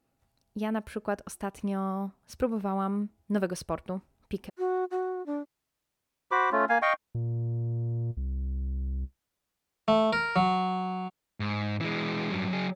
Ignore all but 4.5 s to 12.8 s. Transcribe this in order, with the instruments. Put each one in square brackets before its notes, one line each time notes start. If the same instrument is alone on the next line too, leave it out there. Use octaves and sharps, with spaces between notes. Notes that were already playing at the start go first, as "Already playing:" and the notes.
[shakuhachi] F#4
F#4
D4
[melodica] F#4 C5 B5 D6
A3 C#4 F4
A#3 F5 G#5
D#5 F5 G5 C#6
[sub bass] A#2
C2
[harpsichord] A3
A#4
F#3
[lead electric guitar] G#2
E3 G#3
G2 F#3
F#3 G#4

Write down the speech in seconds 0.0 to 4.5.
Ja na przykład ostatnio spróbowałam nowego sportu,